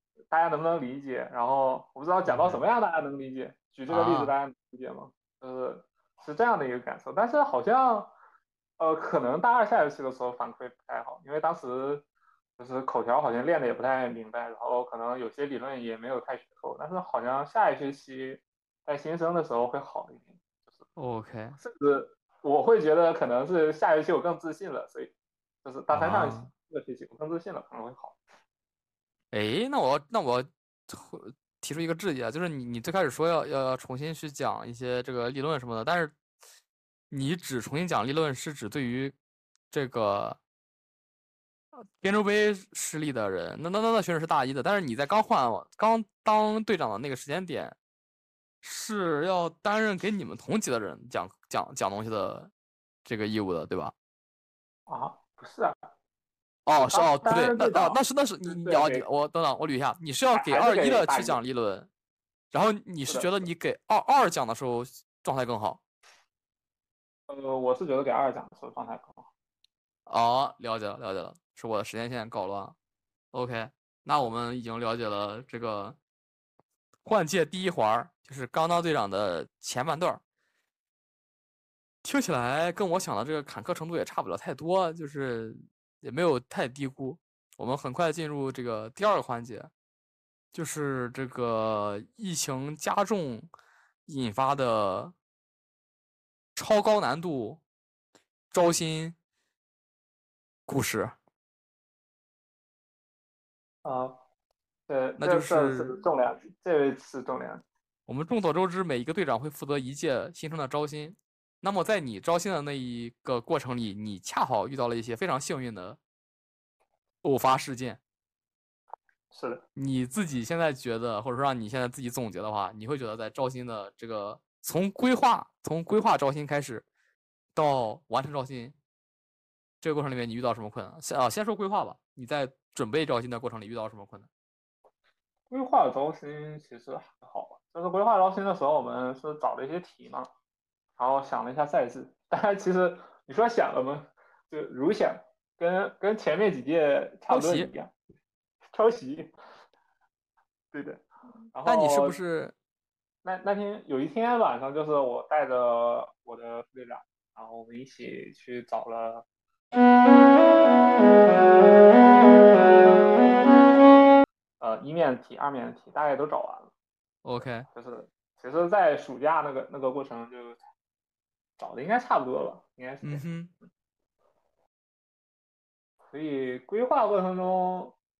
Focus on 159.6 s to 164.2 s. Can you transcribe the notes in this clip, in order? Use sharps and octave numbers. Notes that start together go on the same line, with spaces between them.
B3
C#4
E4
B3
G#3
F#3
G#3
B3
G#3
F#3
G#3
B3
C#4
C#4